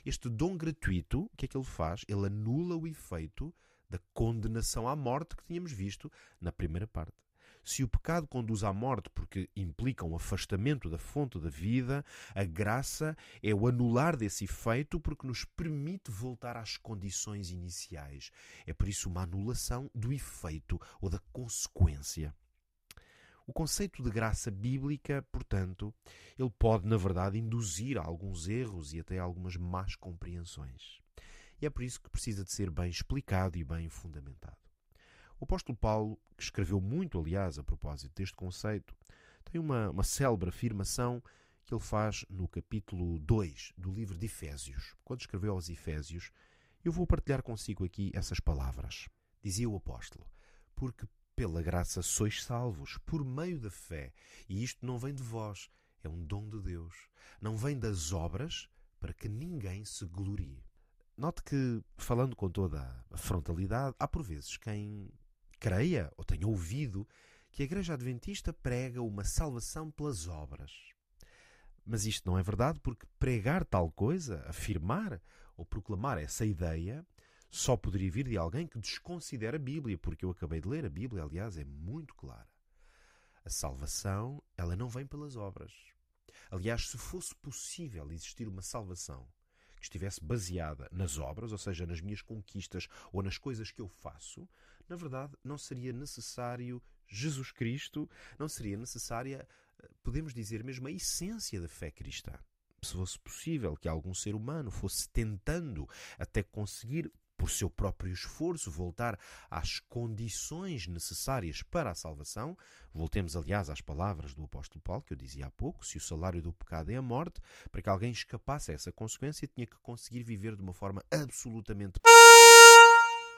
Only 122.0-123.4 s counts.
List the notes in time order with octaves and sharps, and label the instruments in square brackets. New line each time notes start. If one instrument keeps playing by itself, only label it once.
[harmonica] A#4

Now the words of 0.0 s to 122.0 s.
Este dom gratuito, o que é que ele faz? Ele anula o efeito da condenação à morte que tínhamos visto na primeira parte. Se o pecado conduz à morte porque implica um afastamento da fonte da vida, a graça é o anular desse efeito porque nos permite voltar às condições iniciais. É por isso uma anulação do efeito ou da consequência. O conceito de graça bíblica, portanto, ele pode, na verdade, induzir a alguns erros e até algumas más compreensões. E é por isso que precisa de ser bem explicado e bem fundamentado. O apóstolo Paulo, que escreveu muito, aliás, a propósito deste conceito, tem uma, uma célebre afirmação que ele faz no capítulo 2 do livro de Efésios. Quando escreveu aos Efésios, eu vou partilhar consigo aqui essas palavras. Dizia o apóstolo: Porque pela graça sois salvos, por meio da fé, e isto não vem de vós, é um dom de Deus. Não vem das obras, para que ninguém se glorie. Note que, falando com toda a frontalidade, há por vezes quem creia ou tenha ouvido que a Igreja Adventista prega uma salvação pelas obras. Mas isto não é verdade porque pregar tal coisa, afirmar ou proclamar essa ideia, só poderia vir de alguém que desconsidera a Bíblia, porque eu acabei de ler a Bíblia, aliás, é muito clara. A salvação, ela não vem pelas obras. Aliás, se fosse possível existir uma salvação que estivesse baseada nas obras, ou seja, nas minhas conquistas ou nas coisas que eu faço, na verdade não seria necessário Jesus Cristo, não seria necessária, podemos dizer mesmo, a essência da fé cristã. Se fosse possível que algum ser humano fosse tentando até conseguir por seu próprio esforço, voltar às condições necessárias para a salvação. Voltemos, aliás, às palavras do apóstolo Paulo, que eu dizia há pouco: se o salário do pecado é a morte, para que alguém escapasse a essa consequência, tinha que conseguir viver de uma forma absolutamente